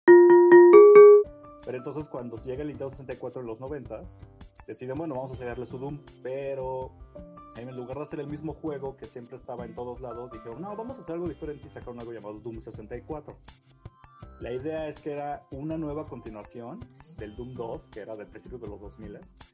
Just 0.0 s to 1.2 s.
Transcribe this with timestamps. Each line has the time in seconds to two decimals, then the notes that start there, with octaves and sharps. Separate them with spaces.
0.08 F4
0.30 F4
0.52 F4
0.73 G#4
0.95 G#4